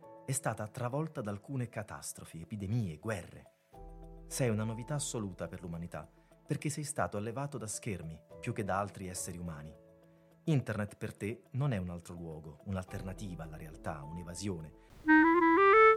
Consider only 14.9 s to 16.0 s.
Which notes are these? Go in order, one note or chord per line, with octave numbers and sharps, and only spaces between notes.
D#4
E4
F4
E4
G4
A4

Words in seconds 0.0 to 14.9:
è stata travolta da alcune catastrofi, epidemie, guerre. Sei una novità assoluta per l'umanità perché sei stato allevato da schermi più che da altri esseri umani. Internet per te non è un altro luogo, un'alternativa alla realtà, un'evasione,